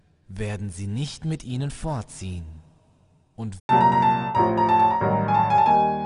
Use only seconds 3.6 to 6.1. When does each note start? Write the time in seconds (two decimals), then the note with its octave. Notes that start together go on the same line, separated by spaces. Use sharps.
3.69 C2 A#2 F#3 A5
3.81 A#5
3.92 A#5
4.02 A5
4.35 A1 A2 F3 A#5
4.57 A#5
4.69 A5
4.79 A5
4.90 A#5
5.01 A1 G2 D#3 F#3
5.28 G#5
5.34 A5
5.50 G#5
5.58 A5
5.66 D#2 D#3 G3 G#5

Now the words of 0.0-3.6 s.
werden sie nicht mit ihnen vorziehen Und